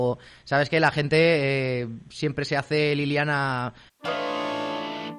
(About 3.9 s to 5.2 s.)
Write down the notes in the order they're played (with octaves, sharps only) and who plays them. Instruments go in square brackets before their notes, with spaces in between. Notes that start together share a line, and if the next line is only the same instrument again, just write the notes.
[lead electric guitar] E3 A3 [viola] D4 [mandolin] F4 B4 D#5 [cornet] C#5